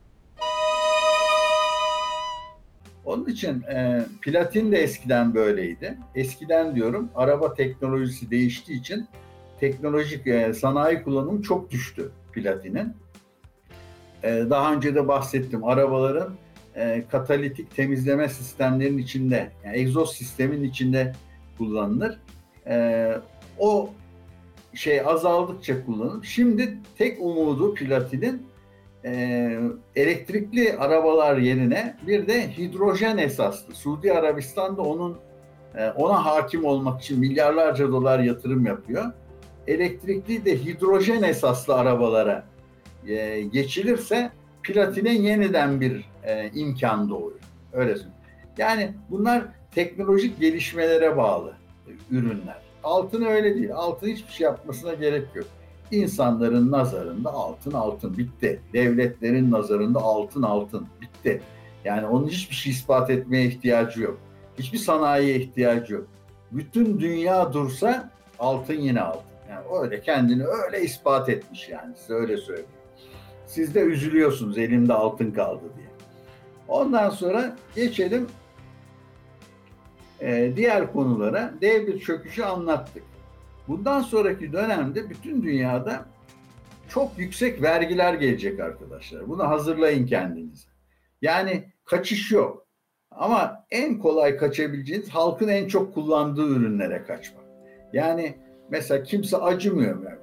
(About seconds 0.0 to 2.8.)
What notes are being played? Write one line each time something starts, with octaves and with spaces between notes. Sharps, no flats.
D#5 B5 D#6